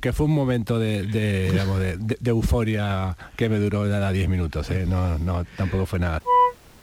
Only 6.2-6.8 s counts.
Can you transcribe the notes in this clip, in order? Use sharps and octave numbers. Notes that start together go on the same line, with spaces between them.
B4 B5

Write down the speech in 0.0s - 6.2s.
que fue un momento de, de, euforia que me duró nada 10 minutos, ¿eh? no, no, tampoco fue nada